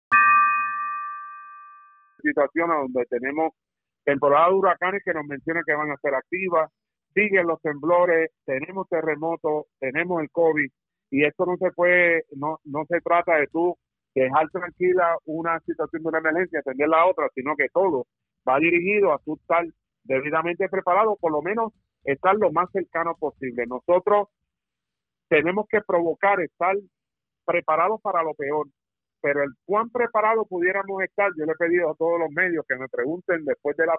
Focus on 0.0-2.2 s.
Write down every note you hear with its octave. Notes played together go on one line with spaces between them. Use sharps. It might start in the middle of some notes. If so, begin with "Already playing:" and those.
D6 G6 A6 A#6 D#7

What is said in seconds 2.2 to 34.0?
situaciones donde tenemos temporada de huracanes que nos mencionan que van a ser activas, siguen los temblores, tenemos terremotos, tenemos el COVID, y esto no se puede, no, no se trata de tú dejar tranquila una situación de una emergencia, atender la otra, sino que todo va dirigido a tú estar debidamente preparado, por lo menos estar lo más cercano posible. Nosotros tenemos que provocar estar preparados para lo peor, pero el cuán preparado pudiéramos estar, yo le he pedido a todos los medios que me pregunten después de la